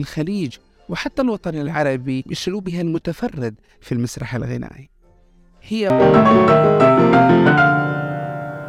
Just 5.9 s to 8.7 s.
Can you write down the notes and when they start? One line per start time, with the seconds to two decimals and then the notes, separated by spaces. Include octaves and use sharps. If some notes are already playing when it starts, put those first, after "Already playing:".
Already playing: C3 D#5
5.98 D#3 G3 A#3
6.14 A2 E5 E6
6.25 C#5 C#6
6.31 F#3 A3
6.48 D#3 E5 E6
6.64 G#3
6.80 C3 E5 E6
6.97 F3 A#3
7.13 C3 F5 F6
7.29 F3 A3
7.46 D3 F#5 F#6
7.57 F5 F6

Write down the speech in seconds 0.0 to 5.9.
الخليج وحتى الوطن العربي بأسلوبها المتفرد في المسرح الغنائي. هي